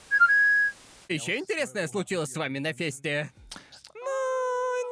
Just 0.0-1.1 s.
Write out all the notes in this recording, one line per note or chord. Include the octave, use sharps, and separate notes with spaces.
G#6
F6
G#6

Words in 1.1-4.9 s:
еще интересное случилось с вами на фесте? Ну,